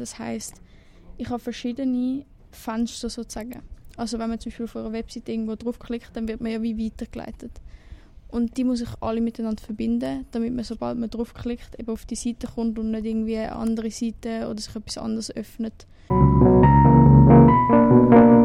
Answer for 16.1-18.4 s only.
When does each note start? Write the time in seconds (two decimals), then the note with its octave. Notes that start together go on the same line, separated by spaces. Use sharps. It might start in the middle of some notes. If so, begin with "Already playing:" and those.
Already playing: C#2 B2 F#3 B5
16.20 C#2
16.41 B2 F#3
16.63 C#2 A#5
16.84 C#3 E3 A#3
17.05 C#2
17.27 C#3 E3 A#3
17.48 B2 B5
17.70 A#3 D4
17.90 B2
18.12 A#3 D4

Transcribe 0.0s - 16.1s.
Das heißt, Ich habe verschiedene Fenster sozusagen. Also wenn man zum Beispiel auf einer Webseite irgendwo draufklickt, dann wird man ja wie weitergeleitet. Und die muss ich alle miteinander verbinden, damit man, sobald man draufklickt, eben auf die Seite kommt und nicht irgendwie eine andere Seite oder sich etwas anderes öffnet.